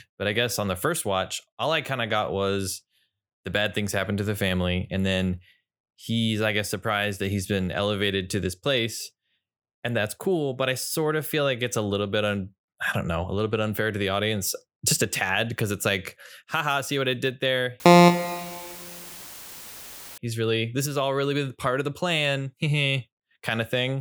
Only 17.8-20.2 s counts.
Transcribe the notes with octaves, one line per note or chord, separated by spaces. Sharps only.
F3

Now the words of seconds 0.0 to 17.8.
But I guess on the first watch, all I kind of got was the bad things happened to the family and then he's I guess surprised that he's been elevated to this place and that's cool but I sort of feel like it's a little bit un I don't know a little bit unfair to the audience just a tad because it's like haha see what I did there?